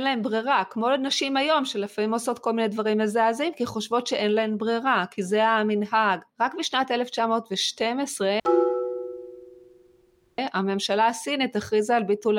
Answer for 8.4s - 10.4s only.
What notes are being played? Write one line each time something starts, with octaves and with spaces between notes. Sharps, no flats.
F4 F#4 B4 G#5 E6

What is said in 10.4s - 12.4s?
הממשלה הסינית הכריזה על ביטול